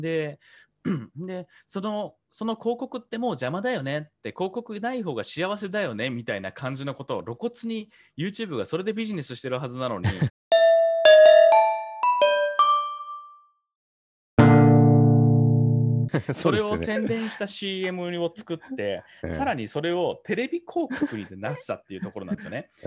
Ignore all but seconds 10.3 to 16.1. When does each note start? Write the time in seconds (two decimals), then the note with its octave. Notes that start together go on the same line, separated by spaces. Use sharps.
10.52 E5
11.05 D#5
11.26 E5
11.52 A5
12.03 B5
12.22 D5
12.59 D6
14.39 A#2 D3